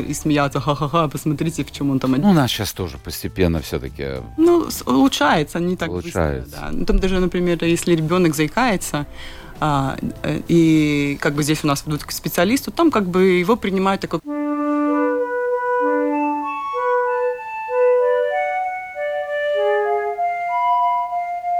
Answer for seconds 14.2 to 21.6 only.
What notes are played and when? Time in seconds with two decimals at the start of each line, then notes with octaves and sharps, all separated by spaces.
14.24 D4
14.55 D4
14.87 B4
15.18 B4
15.49 B4
15.80 D4
16.11 A5
16.42 C#6
16.73 B4
17.05 A5
17.36 A5
17.67 B4
17.99 D5
18.30 F#5
18.61 F#5
18.92 D5
19.23 D5
19.54 G#4
19.85 F5
20.17 F5
20.49 B5
20.79 F5
21.10 F5
21.42 F5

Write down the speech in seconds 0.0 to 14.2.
и, и смеяться, ха-ха-ха, посмотрите, в чем он там. Ну, у нас сейчас тоже постепенно все-таки... Ну, улучшается, не так улучшается. быстро, да. Ну, там даже, например, если ребенок заикается, э, и как бы здесь у нас ведут к специалисту, там как бы его принимают такой,